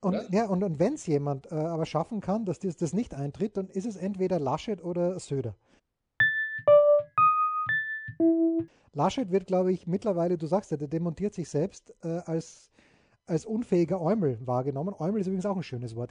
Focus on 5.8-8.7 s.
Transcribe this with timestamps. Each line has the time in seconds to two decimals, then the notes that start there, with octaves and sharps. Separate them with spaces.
6.20 A6
6.68 D5
7.18 D#6
7.69 A6
8.20 E4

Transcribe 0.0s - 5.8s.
Und, ja, und, und wenn es jemand äh, aber schaffen kann, dass das, das nicht eintritt, dann ist es entweder Laschet oder Söder.